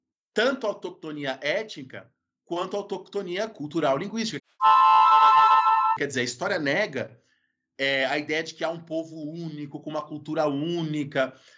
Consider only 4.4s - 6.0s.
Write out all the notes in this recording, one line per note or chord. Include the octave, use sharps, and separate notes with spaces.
A5 B5 C6 E6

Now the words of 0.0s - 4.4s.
tanto a autoctonia étnica quanto a autoctonia cultural linguística.